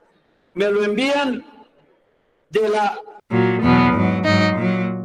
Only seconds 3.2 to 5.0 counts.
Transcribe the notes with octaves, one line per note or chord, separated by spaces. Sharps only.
A#2 F#3
E2 B2 F#3 B3
G#2 F#3
G#2 F#3 D#4
A#2 F#3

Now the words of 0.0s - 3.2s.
me lo envían de la